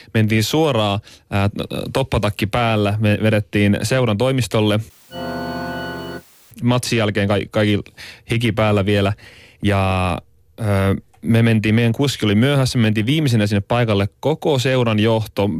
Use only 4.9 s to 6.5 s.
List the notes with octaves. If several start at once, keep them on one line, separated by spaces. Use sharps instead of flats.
E2 C3 F3 F#6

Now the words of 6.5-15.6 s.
Matsin jälkeen ka- kaikki hiki päällä vielä. Ja ää, me mentiin, meidän kuski oli myöhässä, me mentiin viimeisenä sinne paikalle koko seuran johto,